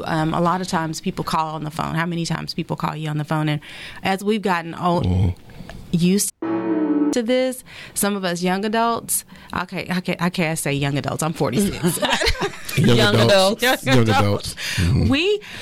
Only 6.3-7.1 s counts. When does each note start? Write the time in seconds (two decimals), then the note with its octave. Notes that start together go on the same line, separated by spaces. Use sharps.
6.42 A#2 F#3 A3 C#4 E4
6.56 E4
6.71 D#4
6.85 D4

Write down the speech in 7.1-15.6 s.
to this, some of us young adults. Okay, okay, I can't say young adults. I'm 46. Young, Young adults. adults. Young adults. Mhm. we